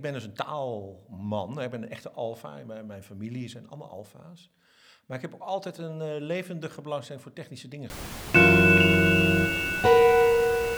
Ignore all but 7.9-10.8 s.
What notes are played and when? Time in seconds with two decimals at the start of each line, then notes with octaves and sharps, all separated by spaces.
8.34 F#2 E3 F4 F#6 C#7 E7
8.78 E7 F7
9.84 A#4 B4 F#5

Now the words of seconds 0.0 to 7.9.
ben dus een taalman. Ik ben een echte alfa. Mijn, mijn familie zijn allemaal alfa's. Maar ik heb ook altijd een uh, levendige belangstelling voor technische dingen